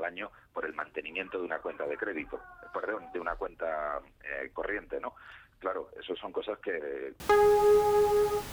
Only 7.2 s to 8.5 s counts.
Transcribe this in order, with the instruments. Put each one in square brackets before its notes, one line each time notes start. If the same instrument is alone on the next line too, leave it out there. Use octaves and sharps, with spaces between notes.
[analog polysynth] G#4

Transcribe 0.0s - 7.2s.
año por el mantenimiento de una cuenta de crédito, perdón, de una cuenta eh, corriente, ¿no? Claro, eso son cosas que